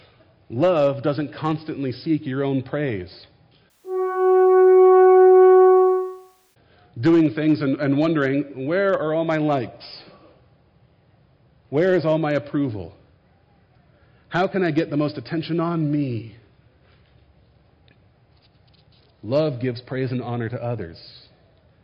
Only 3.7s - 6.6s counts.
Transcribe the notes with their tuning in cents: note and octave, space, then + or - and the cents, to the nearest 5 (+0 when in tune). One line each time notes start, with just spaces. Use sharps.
F#4 +10